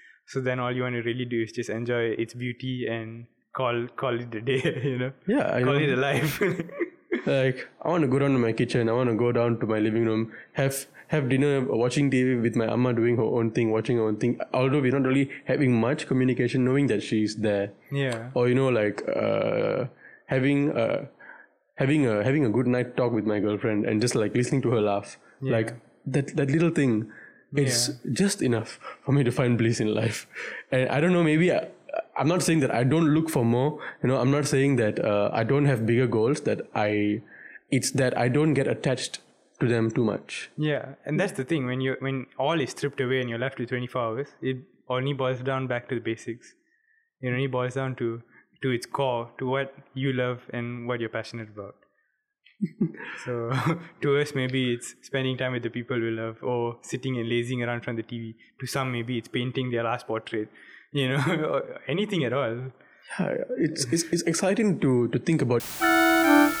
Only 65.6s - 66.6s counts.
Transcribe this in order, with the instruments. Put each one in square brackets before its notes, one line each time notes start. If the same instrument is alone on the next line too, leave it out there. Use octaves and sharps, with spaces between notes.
[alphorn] E4 [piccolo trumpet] F#5 [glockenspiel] E6 F6 A6
[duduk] D4 [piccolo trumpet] G5 [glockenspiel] C#7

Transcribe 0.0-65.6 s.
So then all you want to really do is just enjoy its beauty and call call it a day, you know. yeah i Call know it a life. like i want to go down to my kitchen i want to go down to my living room have have dinner watching tv with my amma doing her own thing watching her own thing although we're not really having much communication knowing that she's there yeah. or you know like uh, having uh, having a having a good night talk with my girlfriend and just like listening to her laugh Yeah. like that that little thing it's just enough for me to find bliss in life and i don't know maybe I, i'm not saying that i don't look for more you know i'm not saying that uh, i don't have bigger goals that i it's that i don't get attached to them too much Yeah, and that's the thing when you when all is stripped away and you're left with 24 hours, it only boils down back to the basics. It only boils down to to its core, to what you love and what you're passionate about. So to us, maybe it's spending time with the people we love, or sitting and lazing around from the TV. To some, maybe it's painting their last portrait, you know, anything at all. Yeah, it's, it's it's exciting to to think about.